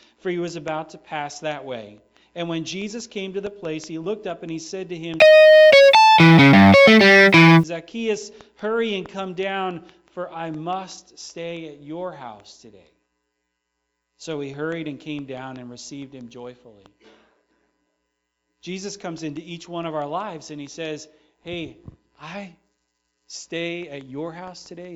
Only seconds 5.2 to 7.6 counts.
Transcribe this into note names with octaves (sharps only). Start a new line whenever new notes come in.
D#5
C#5
A5
E3
C#3
G2
C#5
A3
G3
E3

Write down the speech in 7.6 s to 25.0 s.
Zacchaeus, hurry and come down, for I must stay at your house today. So he hurried and came down and received him joyfully. Jesus comes into each one of our lives and he says, Hey, I stay at your house today.